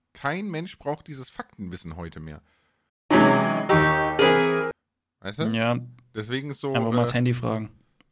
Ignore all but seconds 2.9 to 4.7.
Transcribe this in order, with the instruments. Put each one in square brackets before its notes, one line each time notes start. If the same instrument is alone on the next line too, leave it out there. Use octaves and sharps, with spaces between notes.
[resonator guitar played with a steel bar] C3 E3 F#3 [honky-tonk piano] G#3 C#4 D#4
[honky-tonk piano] D#2 C#6 E6 [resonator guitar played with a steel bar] D#4 G4
[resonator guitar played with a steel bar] E3 G#4 [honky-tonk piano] C4 A#4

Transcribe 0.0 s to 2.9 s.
Kein Mensch braucht dieses Faktenwissen heute mehr.